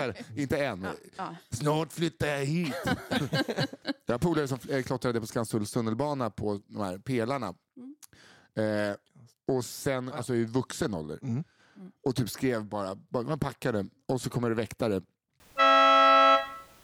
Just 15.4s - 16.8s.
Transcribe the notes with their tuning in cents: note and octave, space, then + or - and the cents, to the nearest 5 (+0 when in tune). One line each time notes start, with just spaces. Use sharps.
C#4 -25 E5 +0